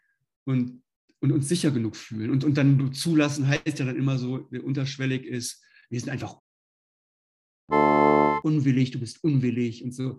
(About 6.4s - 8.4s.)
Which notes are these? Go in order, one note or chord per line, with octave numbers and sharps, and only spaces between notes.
D2 A4 C6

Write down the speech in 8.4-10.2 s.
unwillig, du bist unwillig und so.